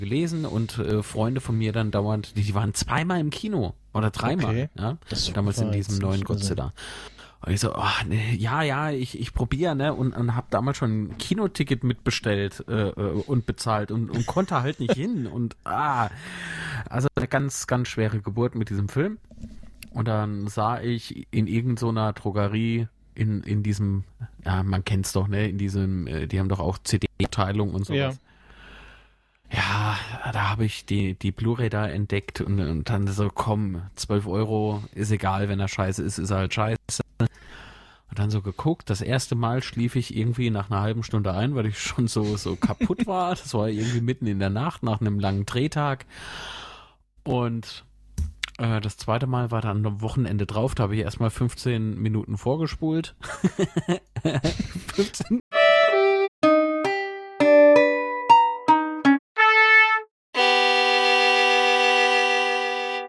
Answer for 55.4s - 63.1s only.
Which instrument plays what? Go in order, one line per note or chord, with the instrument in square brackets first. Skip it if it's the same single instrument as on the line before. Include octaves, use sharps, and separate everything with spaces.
[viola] D5 E5
G4
[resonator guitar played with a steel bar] D#4
G4
D4
B4
A#5
D#4
C#4
[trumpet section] A4
[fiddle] B3 G4